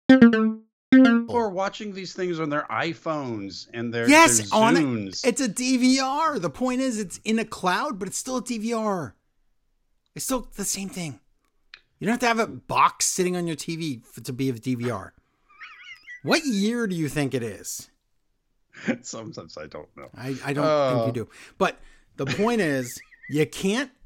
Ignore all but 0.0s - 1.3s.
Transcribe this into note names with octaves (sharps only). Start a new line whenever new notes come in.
C4
A#3
A3
C4
A#3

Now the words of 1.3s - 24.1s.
people are watching these things on their iPhones and their yes, their on it. It's a DVR. The point is, it's in a cloud, but it's still a DVR. It's still the same thing. You don't have to have a box sitting on your TV for, to be a DVR. What year do you think it is? Sometimes I don't know. I, I don't Oh. think you oh. do. But the point is, you can't